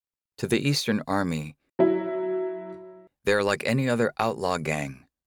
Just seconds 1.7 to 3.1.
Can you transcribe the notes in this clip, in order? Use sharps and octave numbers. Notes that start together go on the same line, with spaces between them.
F#3 E4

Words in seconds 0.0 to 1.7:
To the Eastern Army,